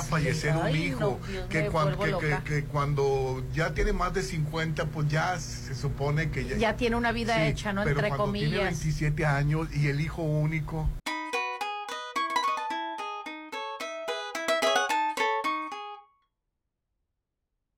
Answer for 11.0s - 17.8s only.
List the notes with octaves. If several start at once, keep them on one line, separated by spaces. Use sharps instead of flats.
D#4 B5
F#4 B4
G#4
B4 D#5
E4 C#6
C#6
B5
B4 D#5 C#6
A5
E4
G#4 D#5
D#4
A4 C#5
D#4 E5
G#4 B4
E4 E5
E5
G#4 C#5 E5
F#5
D#4 A5
A4 C#5 B5
D#4 C#6
G#4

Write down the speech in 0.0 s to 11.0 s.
a fallecer un hijo, no, que, me cuan- vuelvo que- que- loca. que cuando ya tiene más de 50, pues ya se supone que ya... Ya tiene una vida Sí, hecha, ¿no? pero Entre cuando tiene comillas. 27 años y el hijo único...